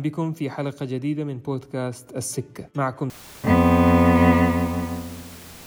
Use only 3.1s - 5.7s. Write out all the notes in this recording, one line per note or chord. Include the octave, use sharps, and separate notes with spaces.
F2 B3